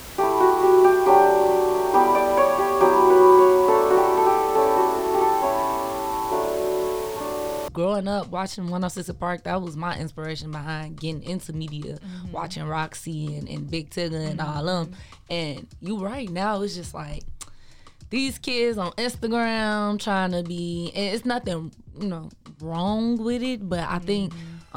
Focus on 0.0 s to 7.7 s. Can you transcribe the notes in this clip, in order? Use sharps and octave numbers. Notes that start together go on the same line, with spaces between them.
A3 E4 G4
F#4
G4
G4
F#3 A3 D4 G4
G3 B3 E4 G4
D5
C#5
G4
F#3 B3 E4 G4
B4
C#5
A3 D4 A4
F#4
G4
A4
G4
A3 C#4 E4 A4
F#4
A4
G4
A4
A3 C#4 E4 C#5
F#3 A3 D4
A3 D4